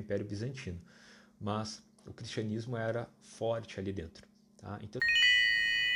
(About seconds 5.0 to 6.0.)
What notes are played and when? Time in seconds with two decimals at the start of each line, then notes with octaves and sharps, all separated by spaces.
5.02 A#6
5.09 D#7
5.15 F#7
5.22 B6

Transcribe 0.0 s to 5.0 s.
Império Bizantino. Mas o cristianismo era forte ali dentro. Tá? Então,